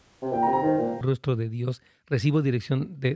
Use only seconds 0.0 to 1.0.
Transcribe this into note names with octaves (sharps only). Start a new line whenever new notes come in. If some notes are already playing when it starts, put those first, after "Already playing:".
C3
A#2 G5
A#5
C3
A#5
D#3 C5
A#2